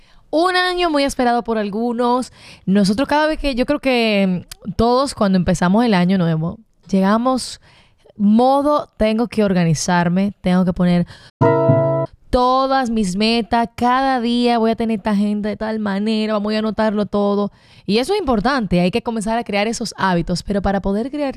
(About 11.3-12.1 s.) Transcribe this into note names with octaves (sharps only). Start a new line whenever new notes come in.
C#3 E4 A#4 E5
C#3